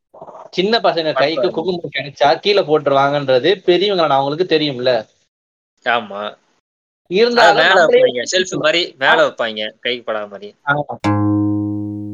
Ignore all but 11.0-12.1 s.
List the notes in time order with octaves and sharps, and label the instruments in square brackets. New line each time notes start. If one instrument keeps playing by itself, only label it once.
[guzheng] G#2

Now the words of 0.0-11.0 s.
சின்ன பசங்க கைக்கு குங்குமம் கிடைச்சா கீழே போட்டுருவாங்கன்றது பெரியவங்க நான் அவங்களுக்கு தெரியும்ல. ஆமா. இருந்தாலும் மேல நம்மளே வைப்பாங்க. செல்ஃப் மாதிரி மேல வைப்பாங்க கைக்கு படாத மாதிரி.